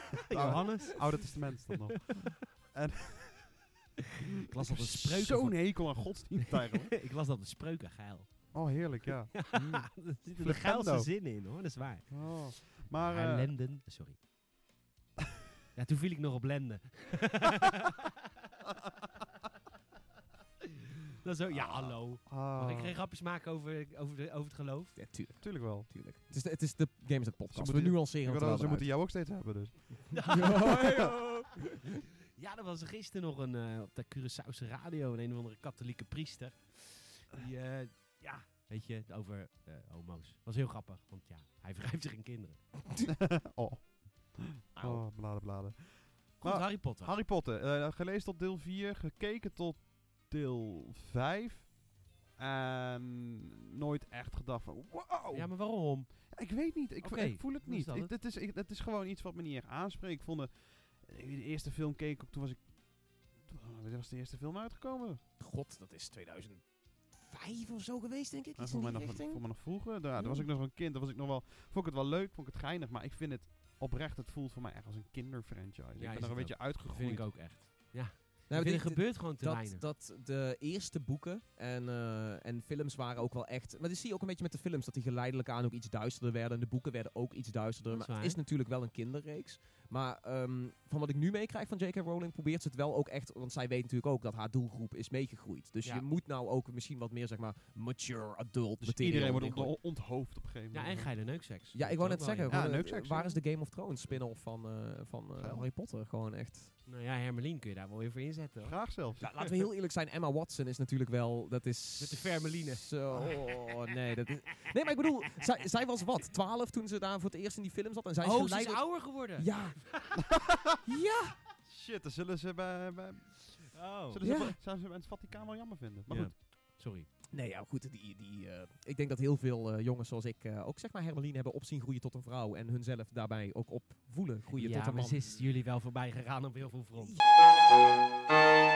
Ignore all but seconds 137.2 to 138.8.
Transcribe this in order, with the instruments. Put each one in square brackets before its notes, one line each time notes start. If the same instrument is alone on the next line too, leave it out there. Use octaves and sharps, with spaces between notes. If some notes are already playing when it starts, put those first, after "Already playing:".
Already playing: [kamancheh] G#5
[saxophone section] E3
B2
[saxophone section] D#3 [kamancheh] A5